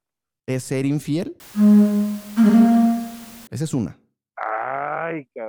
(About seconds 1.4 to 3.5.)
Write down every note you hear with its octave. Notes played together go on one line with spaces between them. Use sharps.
G#3
A#3
G#3
A#3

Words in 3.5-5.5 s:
Esa es una. ay, cabrón.